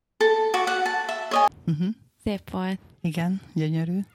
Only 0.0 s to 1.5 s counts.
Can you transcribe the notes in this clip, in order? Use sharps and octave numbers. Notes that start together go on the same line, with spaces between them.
A4
F#4 D6
F#5
A5
E5
C#5 D#5 G#5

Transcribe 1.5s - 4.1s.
Uh-huh. Szép volt. Igen, gyönyörű.